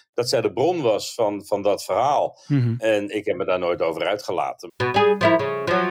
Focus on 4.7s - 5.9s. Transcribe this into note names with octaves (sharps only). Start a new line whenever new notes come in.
B2
G3 G#4
F3 E4 A#4
C#3
F3 F#3